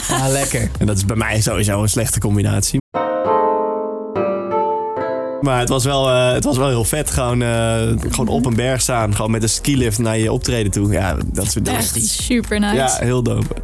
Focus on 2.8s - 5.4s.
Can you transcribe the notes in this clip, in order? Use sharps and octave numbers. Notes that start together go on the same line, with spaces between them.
A#3 C4 D#4 F#5
G#3 A3 D#4
A#2 G3
A4 D5
C3 E4